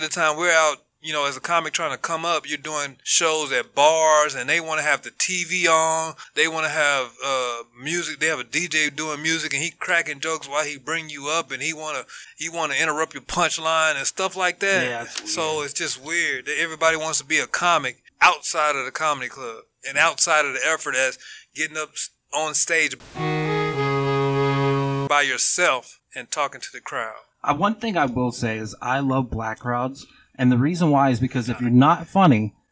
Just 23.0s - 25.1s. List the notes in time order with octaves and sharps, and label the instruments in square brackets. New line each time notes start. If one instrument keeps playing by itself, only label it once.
[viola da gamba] D#3 [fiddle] F#4
[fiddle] G#4
[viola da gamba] C#3 [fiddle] G#4
[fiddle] G#4
G#4